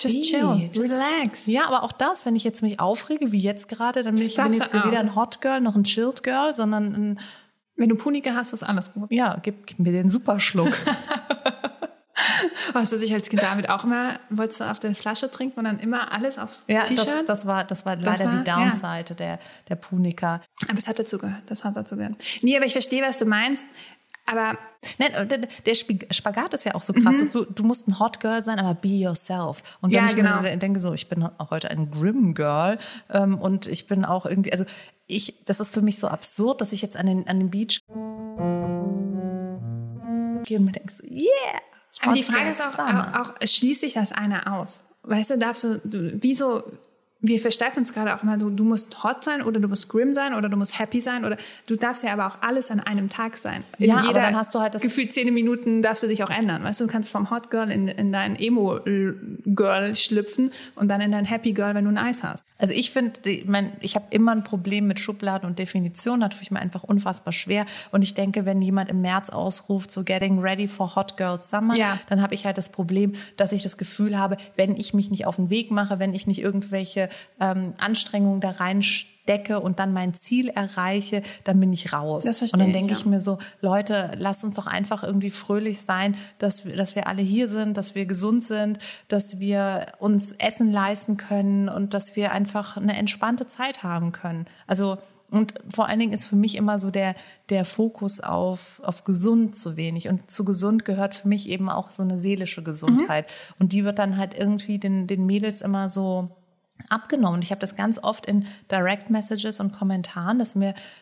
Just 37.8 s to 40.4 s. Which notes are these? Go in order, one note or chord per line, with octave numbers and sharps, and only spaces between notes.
A3
F3
G3
F#3
A#2
A#3